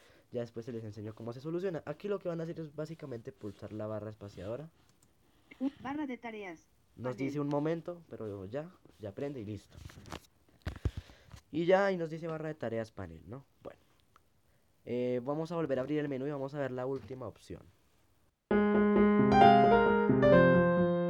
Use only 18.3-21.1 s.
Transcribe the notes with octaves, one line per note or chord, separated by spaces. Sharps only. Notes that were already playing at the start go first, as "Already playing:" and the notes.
G#3
G#3
G#3
C3
G5
G#3 F5
G#3
A#4
G#3
C3
D5
F3 C5
F3
F3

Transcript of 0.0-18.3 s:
Ya después se les enseño cómo se soluciona. Aquí lo que van a hacer es básicamente pulsar la barra espaciadora. Barra de tareas. Nos dice un momento, pero ya, ya prende y listo. Y ya ahí nos dice barra de tareas panel, ¿no? Bueno. Eh, vamos a volver a abrir el menú y vamos a ver la última opción.